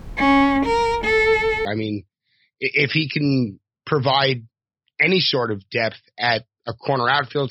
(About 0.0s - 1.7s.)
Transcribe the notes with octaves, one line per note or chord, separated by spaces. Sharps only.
C#4
A#4
A4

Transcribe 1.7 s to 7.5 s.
I mean, if he can provide any sort of depth at a corner outfield